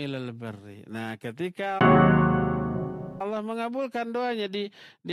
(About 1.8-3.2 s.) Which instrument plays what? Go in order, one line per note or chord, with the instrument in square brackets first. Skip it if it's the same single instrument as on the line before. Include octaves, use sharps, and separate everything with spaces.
[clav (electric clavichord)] D#2 C3 F#3 G#3 C#5 F#5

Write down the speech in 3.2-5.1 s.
Allah mengabulkan doanya di di